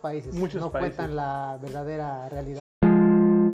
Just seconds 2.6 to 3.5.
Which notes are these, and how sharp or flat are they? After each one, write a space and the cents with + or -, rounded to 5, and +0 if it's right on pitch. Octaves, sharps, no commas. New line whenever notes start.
F3 +0 G#3 +0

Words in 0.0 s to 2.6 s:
países Muchos no países. cuentan la verdadera realidad.